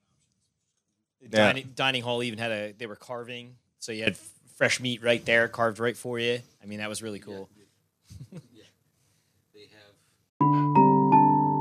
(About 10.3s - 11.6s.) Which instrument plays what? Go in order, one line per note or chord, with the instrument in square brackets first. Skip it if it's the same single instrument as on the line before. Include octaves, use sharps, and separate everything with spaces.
[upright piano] D3 [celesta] B5
[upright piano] G3 C4 [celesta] A#5
[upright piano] D3 [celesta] A5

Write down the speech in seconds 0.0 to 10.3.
The Yeah. dining, dining hall even had a they were carving, so you had f- fresh meat right there, carved right for you. I mean, that was really cool. They have